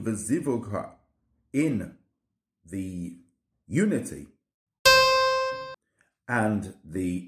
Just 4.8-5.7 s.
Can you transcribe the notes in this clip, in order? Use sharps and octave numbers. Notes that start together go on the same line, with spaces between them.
C5